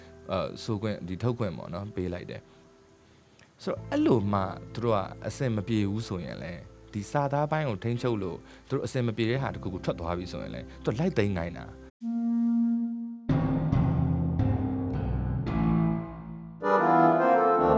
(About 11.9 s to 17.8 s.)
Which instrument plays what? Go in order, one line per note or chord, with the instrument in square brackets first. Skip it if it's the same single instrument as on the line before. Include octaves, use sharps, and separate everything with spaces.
[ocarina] A#3
[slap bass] D1 D#3 F3 C4
E2 C3
G2 C4
B1 D3
A1 E3
[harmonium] G3 D4 G#4 A#4 B4 D5
E3 B3 E4 F4
A#3 C4 F4 A#4 C5
A4
D2 D#3 F3 A3 C4 D4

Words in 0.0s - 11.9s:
အဲဆိုခွင့်ဒီထုတ်ခွင့်ပေါ့နော်ပေးလိုက်တယ်ဆိုတော့အဲ့လိုမှသူတို့ကအစင်မပြေဘူးဆိုရင်လည်းဒီစာသားပိုင်းကိုထိန်းချုပ်လို့သူတို့အစင်မပြေတဲ့ဟာတခုခုထွက်သွားပြီဆိုရင်လည်းသူလိုက်သိမ်းနိုင်တာ